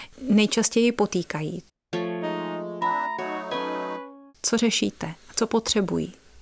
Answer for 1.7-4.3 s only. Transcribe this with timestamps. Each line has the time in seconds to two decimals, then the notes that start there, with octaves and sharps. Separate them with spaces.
1.93 F3 A3 C#5
2.22 G#3 D#4
2.82 C4 D4 E5 A#5 B5
3.18 F#3 A3 D#4 F#4 C#5
3.51 C#4 B4 G#5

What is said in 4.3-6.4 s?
Co řešíte? Co potřebují?